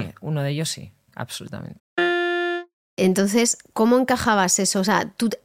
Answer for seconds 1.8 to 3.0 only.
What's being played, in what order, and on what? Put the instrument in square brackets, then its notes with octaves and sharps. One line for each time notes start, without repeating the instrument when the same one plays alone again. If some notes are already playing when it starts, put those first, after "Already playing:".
[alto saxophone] F4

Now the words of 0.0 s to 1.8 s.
Sí, uno de ellos sí, absolutamente.